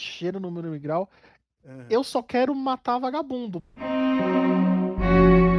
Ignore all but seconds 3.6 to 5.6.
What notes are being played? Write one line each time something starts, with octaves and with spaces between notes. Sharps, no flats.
C4 D#4
F#3
F#1 F3 C#4 F#4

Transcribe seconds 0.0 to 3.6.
Cheiro no número e grau. Uhum. Eu só quero matar vagabundo.